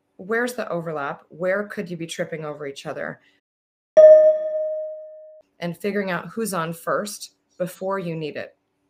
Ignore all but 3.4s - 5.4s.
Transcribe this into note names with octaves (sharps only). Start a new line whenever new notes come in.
D#5